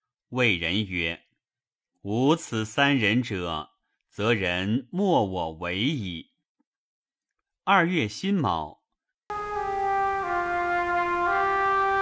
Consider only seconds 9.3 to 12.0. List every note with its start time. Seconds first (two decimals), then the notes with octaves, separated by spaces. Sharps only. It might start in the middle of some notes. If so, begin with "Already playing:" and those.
Already playing: G#4
9.56 G4
10.23 F4
10.93 F4
11.27 G4